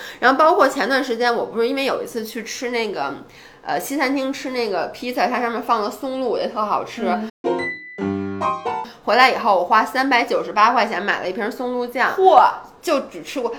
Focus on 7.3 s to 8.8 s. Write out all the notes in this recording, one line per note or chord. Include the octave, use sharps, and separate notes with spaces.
C4 F4 F#4 A#4 C5
B6
G2 G3
D#5 G5 C6 C#6 D#6
A#4 F#5 A5 B5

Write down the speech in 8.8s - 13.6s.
回来以后，我花三百九十八块钱买了一瓶松露酱，嚯，就只吃过。